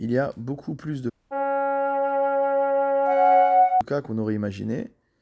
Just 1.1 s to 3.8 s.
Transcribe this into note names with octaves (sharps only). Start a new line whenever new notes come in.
C#4
F#5